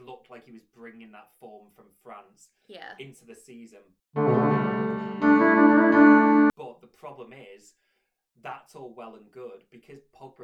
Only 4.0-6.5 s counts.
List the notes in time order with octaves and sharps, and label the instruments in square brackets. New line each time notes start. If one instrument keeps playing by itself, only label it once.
[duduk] D3 [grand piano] A3
[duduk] B2
[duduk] D3 [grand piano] A3
[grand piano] G3
[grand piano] A3 [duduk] D4
[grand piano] A3 [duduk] E4
[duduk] D4
D4
E4
[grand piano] A3 [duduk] D4
[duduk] D4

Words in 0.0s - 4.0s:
looked like he was bringing that form from France Yeah. into the season.